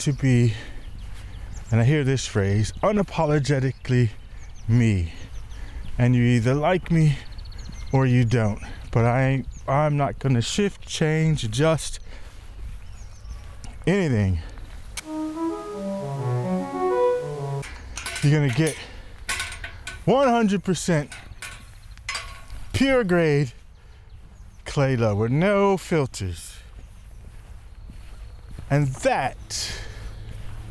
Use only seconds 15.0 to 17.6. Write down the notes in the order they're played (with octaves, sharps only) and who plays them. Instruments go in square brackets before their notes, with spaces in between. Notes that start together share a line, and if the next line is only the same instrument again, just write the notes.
[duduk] D#4
E4
G#4
G3
C#3
B2
F#3
C#4
F#4
B4
D3
C#3